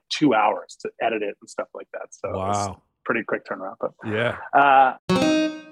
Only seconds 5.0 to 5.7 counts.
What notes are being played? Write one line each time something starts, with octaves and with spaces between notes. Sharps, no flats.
F#3
C4
D#4